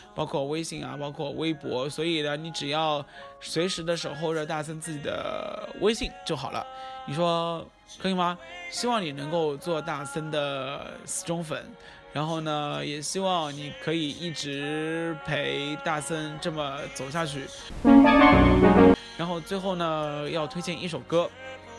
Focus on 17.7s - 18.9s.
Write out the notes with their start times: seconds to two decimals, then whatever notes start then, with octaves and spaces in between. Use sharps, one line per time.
17.85 A#3 C#4
18.04 D5 A5 D6 D#6 G#6 C#7
18.19 D4 C#5 D#5 F#5 C6 C#6
18.32 B1 F#2 F#3
18.62 F#3 G#3 D#4
18.75 F#3 A#3 C#4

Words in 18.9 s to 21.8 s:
然后最后呢，要推荐一首歌，